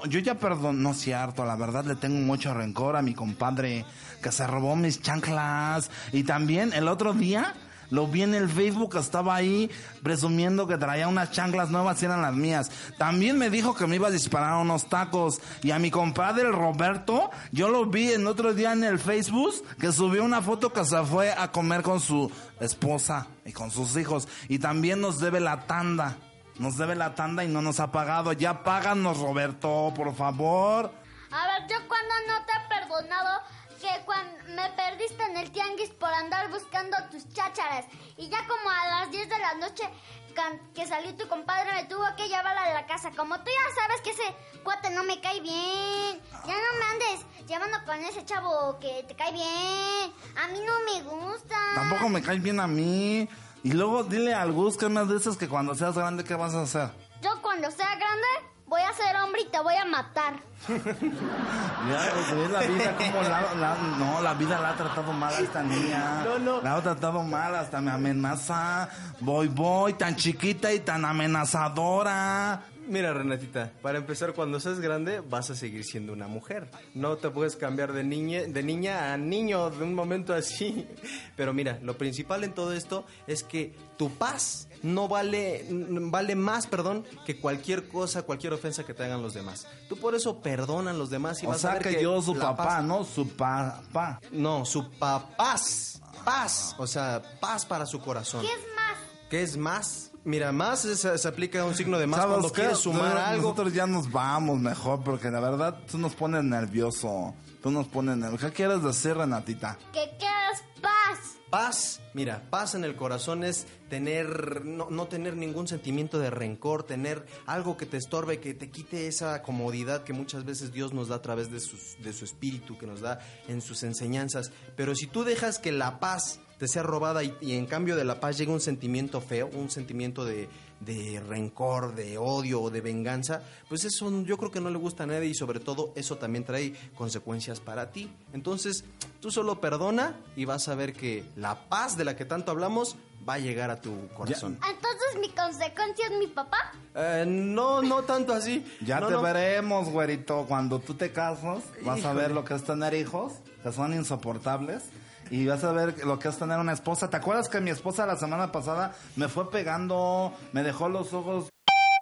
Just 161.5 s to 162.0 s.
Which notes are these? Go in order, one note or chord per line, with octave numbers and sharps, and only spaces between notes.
G5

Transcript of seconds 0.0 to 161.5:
Yo ya perdono, no es cierto. La verdad le tengo mucho rencor a mi compadre que se robó mis chanclas. Y también el otro día lo vi en el Facebook, estaba ahí presumiendo que traía unas chanclas nuevas y eran las mías. También me dijo que me iba a disparar unos tacos. Y a mi compadre Roberto, yo lo vi en otro día en el Facebook, que subió una foto que se fue a comer con su esposa y con sus hijos. Y también nos debe la tanda. Nos debe la tanda y no nos ha pagado. Ya páganos, Roberto, por favor. A ver, yo cuando no te he perdonado que cuando me perdiste en el tianguis por andar buscando tus chácharas y ya como a las 10 de la noche que salió tu compadre me tuvo que llevar a la casa. Como tú ya sabes que ese cuate no me cae bien. Ya no me andes llevando con ese chavo que te cae bien. A mí no me gusta. Tampoco me cae bien a mí. Y luego dile al Gus que me dices que cuando seas grande, ¿qué vas a hacer? Yo cuando sea grande voy a ser hombre y te voy a matar. Ya, pues, la vida como la, la- no, la vida la ha tratado mal a esta niña. No, no. La ha tratado mal, hasta me amenaza. Voy, voy, tan chiquita y tan amenazadora. Mira, Renatita, para empezar, cuando seas grande vas a seguir siendo una mujer. No te puedes cambiar de niña, de niña a niño de un momento así. Pero mira, lo principal en todo esto es que tu paz no vale, vale más, perdón, que cualquier cosa, cualquier ofensa que te hagan los demás. Tú por eso perdona a los demás y O vas a ver que, que yo su papá, paz- ¿no? Su papá. No, su papás. Paz. O sea, paz para su corazón. ¿Qué es más? ¿Qué es más? Mira, más se, aplica un signo de más ¿Sabes cuando qué? quieres sumar No, algo. Nosotros ya nos vamos mejor porque la verdad tú nos pones nervioso. Tú nos pones nerviosos. ¿Qué quieres decir, Renatita? Que quieres paz. Paz, mira, paz en el corazón es tener, no, no, tener ningún sentimiento de rencor, tener algo que te estorbe, que te quite esa comodidad que muchas veces Dios nos da a través de, sus, de su espíritu, que nos da en sus enseñanzas. Pero si tú dejas que la paz te sea robada y, y en cambio de la paz llega un sentimiento feo, un sentimiento de, de rencor, de odio o de venganza, pues eso yo creo que no le gusta a nadie y sobre todo eso también trae consecuencias para ti. Entonces, tú solo perdona y vas a ver que la paz de la que tanto hablamos va a llegar a tu corazón. Entonces mi consecuencia es mi papá. Eh, no, no tanto así. Ya No, te no. veremos, güerito. Cuando tú te casas, vas a ver lo que es tener hijos, que son insoportables. Y vas a ver lo que es tener una esposa. ¿Te acuerdas que mi esposa la semana pasada me fue pegando, me dejó los ojos